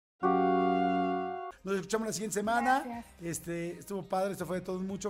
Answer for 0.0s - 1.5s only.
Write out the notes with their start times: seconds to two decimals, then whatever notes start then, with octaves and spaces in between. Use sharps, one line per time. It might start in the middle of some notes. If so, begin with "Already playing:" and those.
0.23 F#2 F#4 G4 F5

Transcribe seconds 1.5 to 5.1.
Nos escuchamos la siguiente semana. Este, estuvo padre, esto fue de todo mucho.